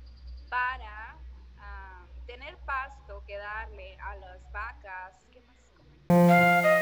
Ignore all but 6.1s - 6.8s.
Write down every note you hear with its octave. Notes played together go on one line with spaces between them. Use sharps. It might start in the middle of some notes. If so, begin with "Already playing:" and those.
Already playing: F3
F5
D#5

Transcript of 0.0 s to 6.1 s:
para ah, tener pasto que darle a las vacas, ¿qué más comen?